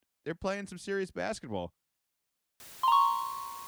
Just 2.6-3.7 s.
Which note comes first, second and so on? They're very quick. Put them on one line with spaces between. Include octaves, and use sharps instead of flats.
C6 A#5 C#6